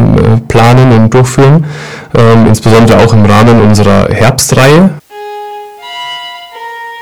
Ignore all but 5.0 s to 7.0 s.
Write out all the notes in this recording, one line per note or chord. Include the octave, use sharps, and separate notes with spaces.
G#4
F5 B5
A#4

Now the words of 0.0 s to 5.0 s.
planen und durchführen. Ähm, insbesondere auch im Rahmen unserer Herbstreihe.